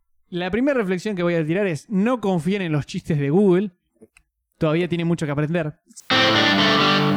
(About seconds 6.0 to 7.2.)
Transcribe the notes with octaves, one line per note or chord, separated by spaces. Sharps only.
A2 C4
G2 D4
D3 A3
G2 G3